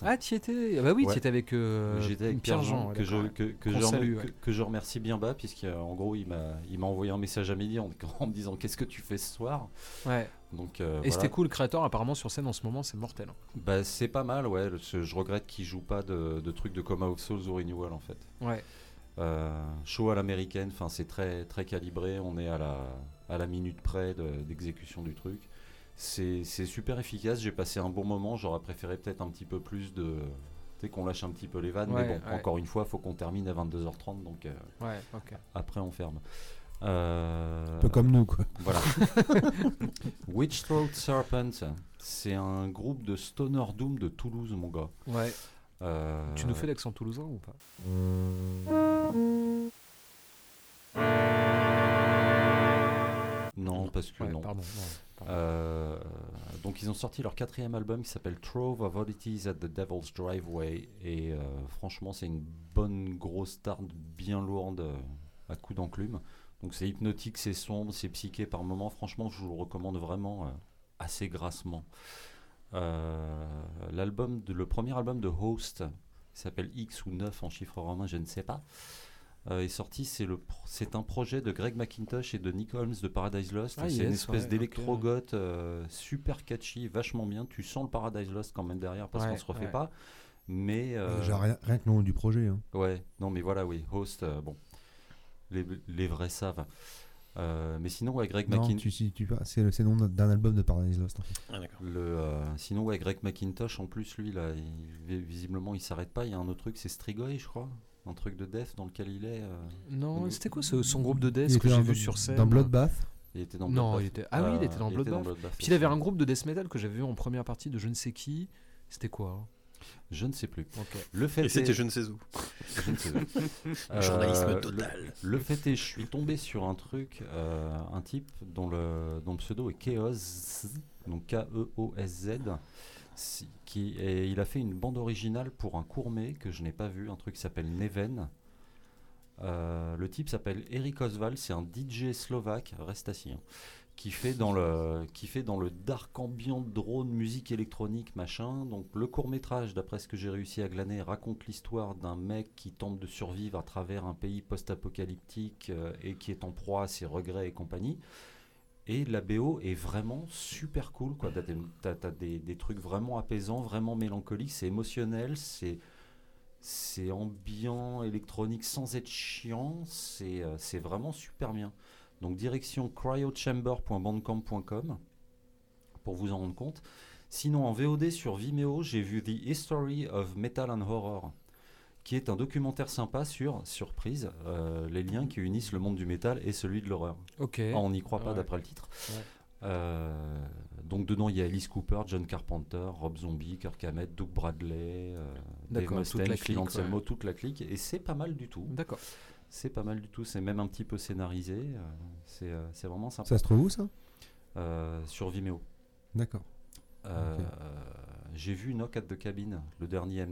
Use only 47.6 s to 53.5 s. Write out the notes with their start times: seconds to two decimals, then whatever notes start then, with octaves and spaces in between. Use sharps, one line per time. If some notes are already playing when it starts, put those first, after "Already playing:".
47.82 F#2
48.68 D#4
49.14 A#3
50.96 G2 A#2 D3 A3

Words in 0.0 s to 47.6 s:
Ah, t'y étais Ah Bah oui, Ouais. t'y étais avec, euh, J'étais avec Pierre Jean. Que, je, que, je salue, remer- ouais. que- que je remercie bien bas, puisqu'en gros, il m'a, il m'a envoyé un message à midi en, en me disant Qu'est-ce que tu fais ce soir? Ouais. Donc, euh, Et voilà. c'était cool, le créateur, apparemment, sur scène en ce moment, c'est mortel. hein. Bah, c'est pas mal, ouais. Je, je regrette qu'il joue pas de, de trucs de Coma of Souls ou Renewal en fait. Ouais. Euh, show à l'américaine, enfin c'est très très calibré, on est à la, à la minute près de- d'exécution du truc. C'est super efficace, j'ai passé un bon moment, j'aurais préféré peut-être un petit peu plus de... Tu sais qu'on lâche un petit peu les vannes, Ouais, mais bon, ouais. encore une fois, faut qu'on termine à 22h30, donc euh, Ouais, après on ferme. Euh, un peu comme nous quoi voilà. Witch Throat Serpent, c'est un groupe de Stoner Doom de Toulouse, mon gars. Ouais. Euh, Tu nous fais l'accent toulousain ou pas?